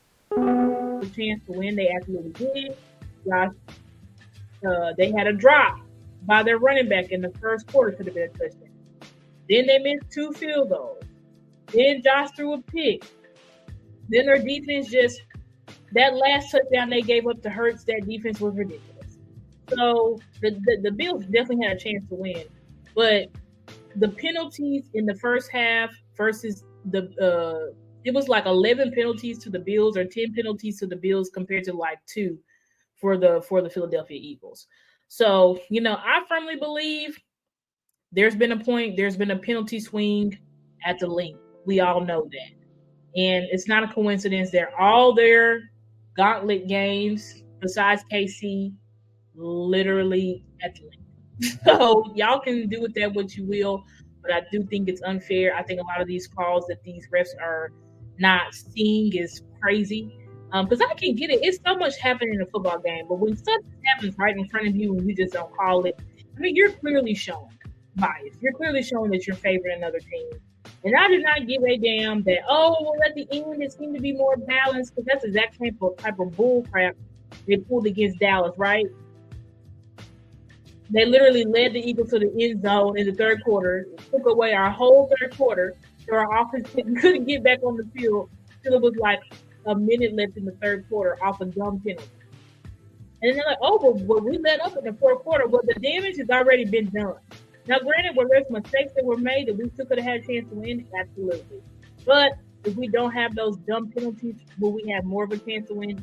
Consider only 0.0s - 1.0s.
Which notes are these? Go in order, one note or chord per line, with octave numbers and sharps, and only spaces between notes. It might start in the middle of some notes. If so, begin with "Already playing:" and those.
G#4
B3
G4
B3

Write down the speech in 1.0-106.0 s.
a chance to win; they absolutely did. Josh, uh, they had a drop by their running back in the first quarter to the been touchdown. Then they missed two field goals. Then Josh threw a pick. Then their defense just that last touchdown they gave up to Hurts. That defense was ridiculous. So the, the, the Bills definitely had a chance to win, but the penalties in the first half versus the uh, it was like 11 penalties to the Bills or 10 penalties to the Bills compared to like two for the for the Philadelphia Eagles. So, you know, I firmly believe there's been a point, there's been a penalty swing at the Linc. We all know that. And it's not a coincidence. They're all their gauntlet games, besides KC, literally at the Linc. So y'all can do with that what you will but I do think it's unfair. I think a lot of these calls that these refs are not seeing is crazy. Because um, I can get it. It's so much happening in a football game, but when something happens right in front of you and you just don't call it, I mean, you're clearly showing bias. You're clearly showing that you're favoring another team. And I do not give a damn that, oh, well, at the end, it seemed to be more balanced because that's the exact type of, type of bull crap they pulled against Dallas, right? They literally led the Eagles to the end zone in the third quarter, took away our whole third quarter, so our offense couldn't get back on the field until it was like a minute left in the third quarter off a dumb penalty. And they're like, oh, well, well, we let up in the fourth quarter. Well, the damage has already been done. Now, granted, were there mistakes that were made that we still could have had a chance to win? Absolutely. But if we don't have those dumb penalties, will we have more of a chance to win?